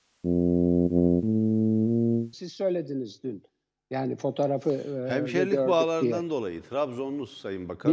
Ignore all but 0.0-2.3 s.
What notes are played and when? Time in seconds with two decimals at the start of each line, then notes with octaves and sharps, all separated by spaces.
0.25 F2
0.90 F2
1.23 A2
1.87 A#2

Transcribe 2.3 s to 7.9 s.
Siz söylediniz dün. Yani fotoğrafı e, Hemşerilik gördük bağlarından diye. dolayı Trabzonlu Sayın Bakan.